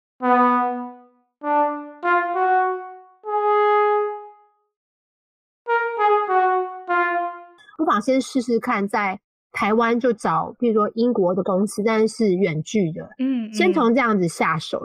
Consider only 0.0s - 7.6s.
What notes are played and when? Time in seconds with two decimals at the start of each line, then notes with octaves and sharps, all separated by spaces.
0.23 B3
1.43 D4
2.04 F4
2.35 F#4
3.26 G#4
5.68 A#4
5.98 G#4
6.29 F#4
6.89 F4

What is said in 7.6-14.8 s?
不妨先试试看，在台湾就找，比如说英国的公司，但是是远距的，嗯，嗯，先从这样子下手。